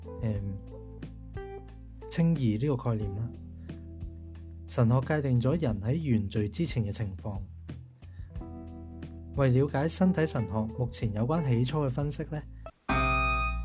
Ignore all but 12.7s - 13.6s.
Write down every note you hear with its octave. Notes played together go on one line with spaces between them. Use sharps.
A#1 C3 D#6